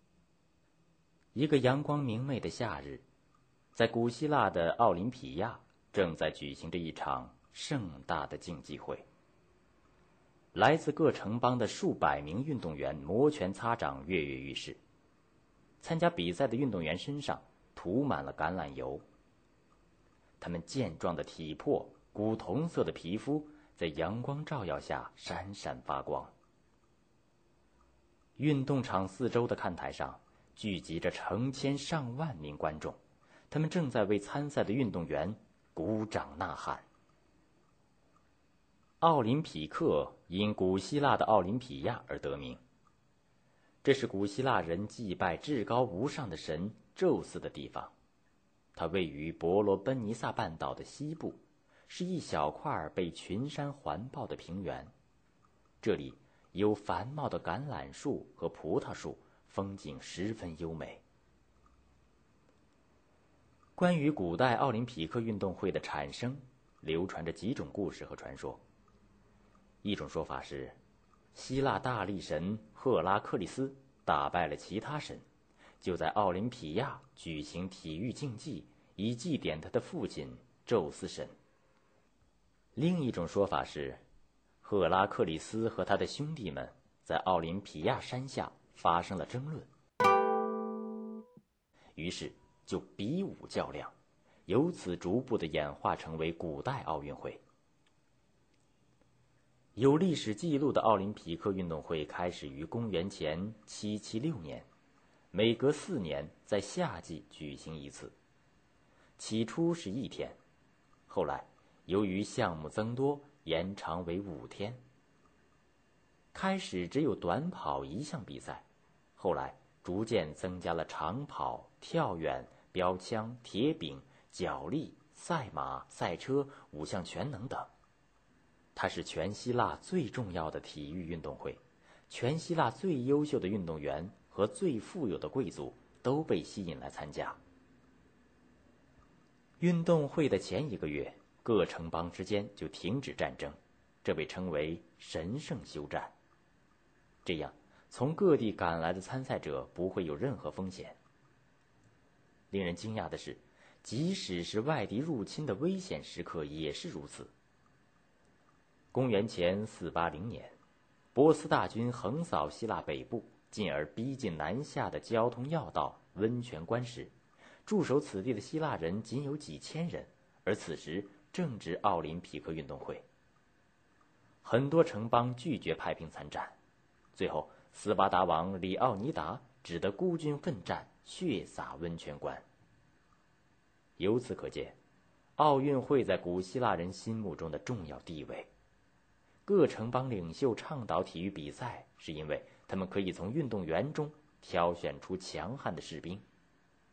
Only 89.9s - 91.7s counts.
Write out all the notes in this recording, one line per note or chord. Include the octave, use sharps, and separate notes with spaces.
A3 G4 B4